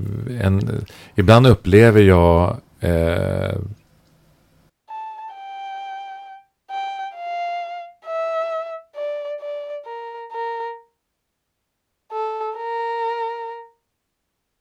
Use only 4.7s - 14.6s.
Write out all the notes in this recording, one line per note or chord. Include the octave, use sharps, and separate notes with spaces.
A5
G5
G5
F5
E5
D5
D5
A#4
A#4
A4
A#4